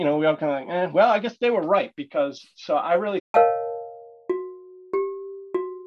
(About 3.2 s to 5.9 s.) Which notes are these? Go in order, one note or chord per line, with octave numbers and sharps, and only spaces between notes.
A#4 C#5 D#5 F5 G5 A5
F#4
G4
F#4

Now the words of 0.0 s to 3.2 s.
know, we all kind of like, eh, well, I guess they were right because. So I really